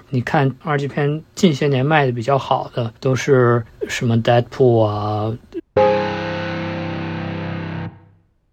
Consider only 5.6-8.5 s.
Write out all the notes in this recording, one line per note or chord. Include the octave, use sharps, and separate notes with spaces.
G2 E3 G#4 C5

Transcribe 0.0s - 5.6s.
你看二级片近些年卖的比较好的都是什么 Deadpool 啊、